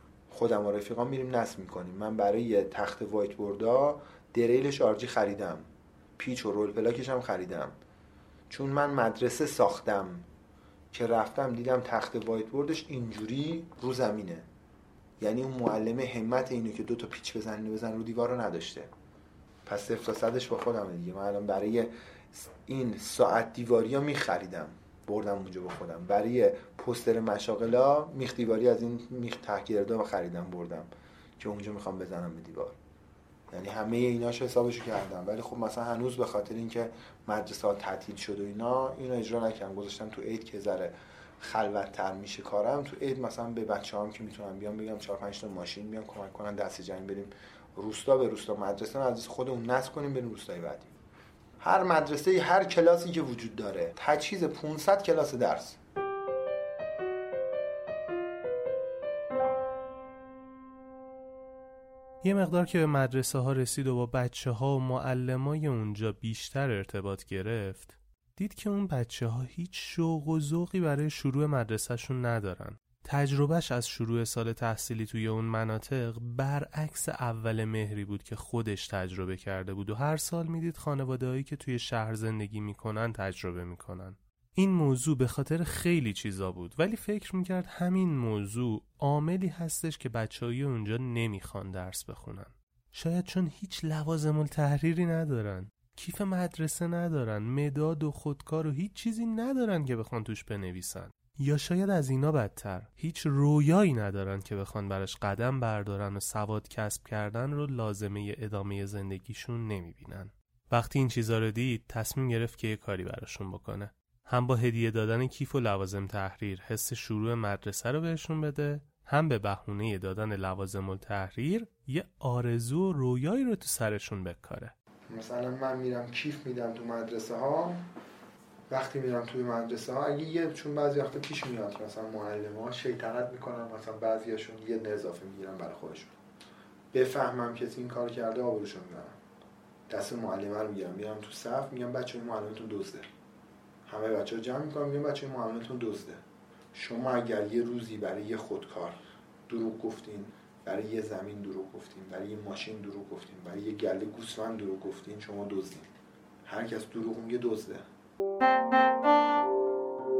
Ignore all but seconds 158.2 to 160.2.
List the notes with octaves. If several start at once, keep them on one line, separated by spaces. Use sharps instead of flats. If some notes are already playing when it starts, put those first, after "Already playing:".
Already playing: G3 F4
A#3 C4
A#3 C4
D4 F4
C3
F4
C3